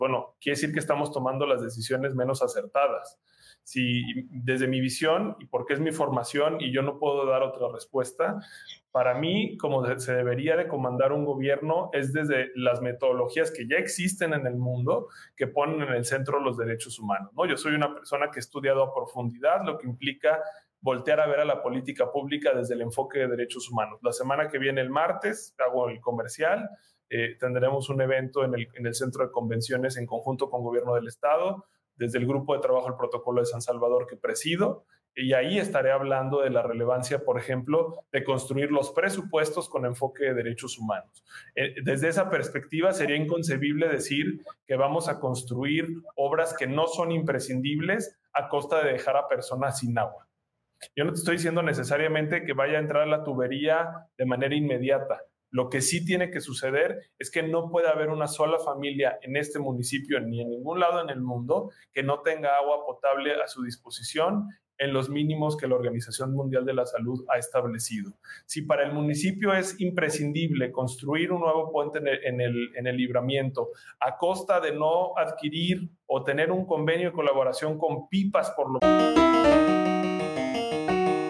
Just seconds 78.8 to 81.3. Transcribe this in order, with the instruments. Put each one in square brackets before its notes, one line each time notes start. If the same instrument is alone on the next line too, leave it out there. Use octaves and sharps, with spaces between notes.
[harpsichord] F#3 [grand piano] D#4
[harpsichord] A#3
[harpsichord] C3 [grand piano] E4
[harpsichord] A#3
[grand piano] D4
[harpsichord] D#3 [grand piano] D#4
[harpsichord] F#3
F#3
F#3
D#3
C3
A#3
D#3
[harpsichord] F#3 [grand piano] F#4
[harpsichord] D#3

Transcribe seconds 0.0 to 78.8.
Bueno, quiere decir que estamos tomando las decisiones menos acertadas. Si desde mi visión y porque es mi formación y yo no puedo dar otra respuesta, para mí, como se debería de comandar un gobierno, es desde las metodologías que ya existen en el mundo que ponen en el centro los derechos humanos. ¿no? Yo soy una persona que he estudiado a profundidad lo que implica voltear a ver a la política pública desde el enfoque de derechos humanos. La semana que viene, el martes, hago el comercial, eh, tendremos un evento en el, en el centro de convenciones en conjunto con gobierno del Estado, desde el grupo de trabajo del protocolo de San Salvador que presido, y ahí estaré hablando de la relevancia, por ejemplo, de construir los presupuestos con enfoque de derechos humanos. Eh, desde esa perspectiva sería inconcebible decir que vamos a construir obras que no son imprescindibles a costa de dejar a personas sin agua. Yo no te estoy diciendo necesariamente que vaya a entrar la tubería de manera inmediata. Lo que sí tiene que suceder es que no puede haber una sola familia en este municipio ni en ningún lado en el mundo que no tenga agua potable a su disposición en los mínimos que la Organización Mundial de la Salud ha establecido. Si para el municipio es imprescindible construir un nuevo puente en el, en el, libramiento a costa de no adquirir o tener un convenio de colaboración con pipas, por lo